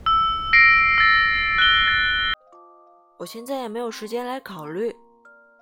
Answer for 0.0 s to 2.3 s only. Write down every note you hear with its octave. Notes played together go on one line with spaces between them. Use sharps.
E6
A#6 C7 D7
E6 A6
F#6 G7
A6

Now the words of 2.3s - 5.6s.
我现在也没有时间来考虑。